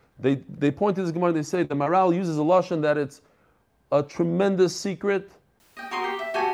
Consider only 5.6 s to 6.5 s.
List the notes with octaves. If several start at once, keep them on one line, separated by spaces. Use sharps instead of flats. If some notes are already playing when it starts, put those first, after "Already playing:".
D#5 G5
F#4 A#4 C6 D#6
G4
E5
F#4 G4 A4 G#5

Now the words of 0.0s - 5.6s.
They, they point to this Gemara, they say the Maharal uses a Lashon that it's a tremendous secret,